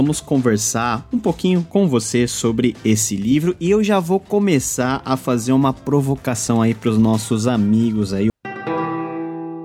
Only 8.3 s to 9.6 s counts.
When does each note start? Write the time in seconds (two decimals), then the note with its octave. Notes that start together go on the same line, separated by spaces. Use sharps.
8.45 G4
8.56 G4
8.67 E3
8.78 G4